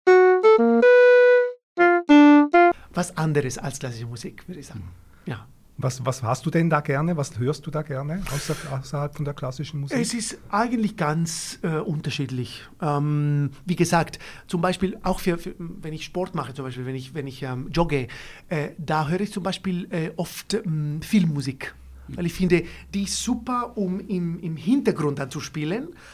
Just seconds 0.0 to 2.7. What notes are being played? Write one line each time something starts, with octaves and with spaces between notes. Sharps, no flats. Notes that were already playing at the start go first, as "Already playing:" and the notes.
F#4
A4
A#3
B4
F4
D4
F4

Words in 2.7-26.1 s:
was anderes als klassische Musik, würde ich sagen. Ja. Was, was hast du denn da gerne? Was hörst du da gerne außer, außerhalb von der klassischen Musik? Es ist eigentlich ganz äh, unterschiedlich. Ähm, wie gesagt, zum Beispiel auch für, für, wenn ich Sport mache, zum Beispiel wenn ich, wenn ich ähm, jogge, äh, da höre ich zum Beispiel äh, oft ähm, Filmmusik weil ich finde, die ist super, um im, im Hintergrund spielen,